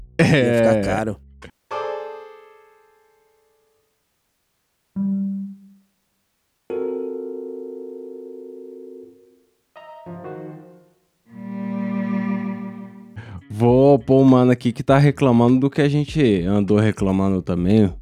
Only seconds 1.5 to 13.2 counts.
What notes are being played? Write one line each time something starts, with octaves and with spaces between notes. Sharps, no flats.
G#4 A4 C5 D5 D6
G3
C4 F4 F#4 A4 A#4
D#5 E5 A#5
F3
D#3 F#4 C5
A#2 G3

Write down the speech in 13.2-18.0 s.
Vou pôr um mano aqui que tá reclamando do que a gente andou reclamando também.